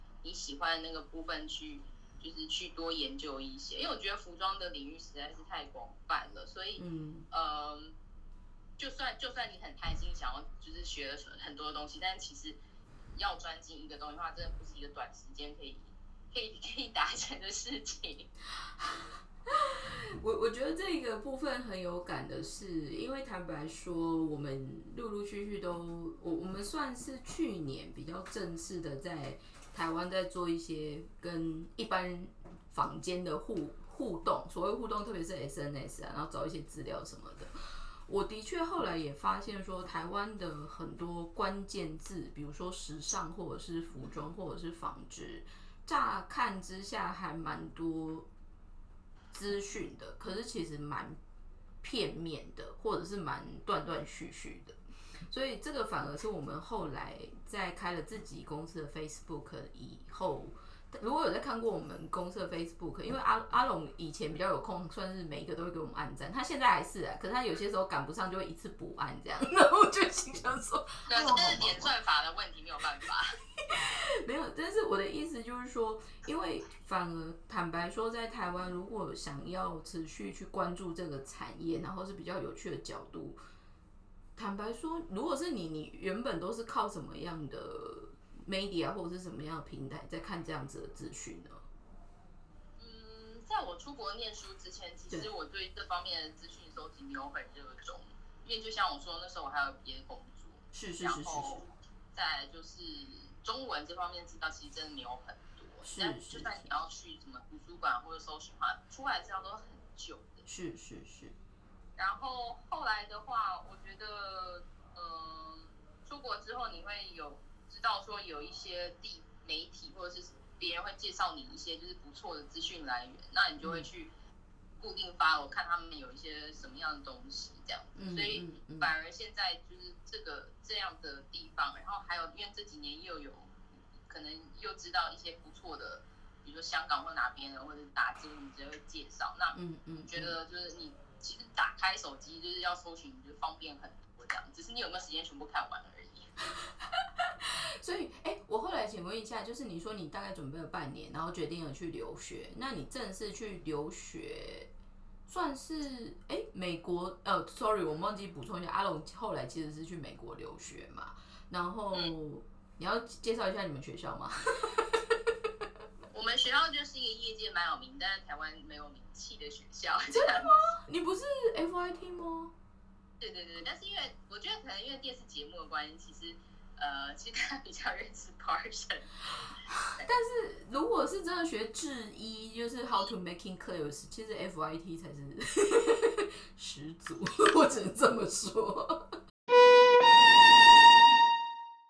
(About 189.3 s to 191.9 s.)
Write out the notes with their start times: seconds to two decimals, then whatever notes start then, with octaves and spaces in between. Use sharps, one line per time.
189.51 B4
190.03 A#5